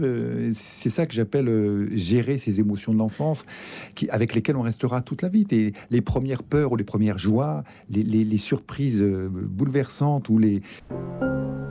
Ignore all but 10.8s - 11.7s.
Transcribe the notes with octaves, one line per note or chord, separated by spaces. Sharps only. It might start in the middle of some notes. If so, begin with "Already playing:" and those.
C2 F3
C#2 C4 F6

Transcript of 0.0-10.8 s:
Euh, c'est ça que j'appelle euh, gérer ces émotions de l'enfance, qui, avec lesquelles on restera toute la vie. Et les premières peurs ou les premières joies, les, surprises euh, bouleversantes ou les,